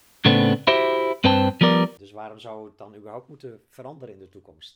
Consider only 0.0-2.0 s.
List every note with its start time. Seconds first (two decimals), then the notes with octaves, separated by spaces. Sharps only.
0.25 A2 C#3 A3 B3 C4 D4
0.67 E4 F#4 G4 C5 E5
1.24 G2 C4 B4 C5 G5 A5
1.61 F3 G3 B3 A#4 D5